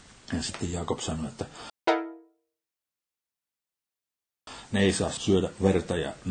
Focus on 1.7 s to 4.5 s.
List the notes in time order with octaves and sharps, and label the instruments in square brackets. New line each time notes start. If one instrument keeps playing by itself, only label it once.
[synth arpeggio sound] E4 A4 A#4 D#5 F5 F#5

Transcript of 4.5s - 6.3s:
ne ei saa syödä verta ja